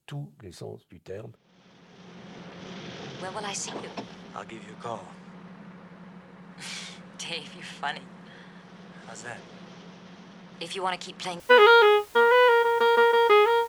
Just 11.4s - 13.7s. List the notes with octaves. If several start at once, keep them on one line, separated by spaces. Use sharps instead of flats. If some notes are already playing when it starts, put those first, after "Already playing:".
B4
G#4
A#4
G#4
A#4
B4
A#4
A#4
A#4
A#4
A#4
G#4
A#4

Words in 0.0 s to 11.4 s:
tous les sens du terme. Where will I see you? I'll give you a call. Dave, you're funny. How's that? If you want to keep playing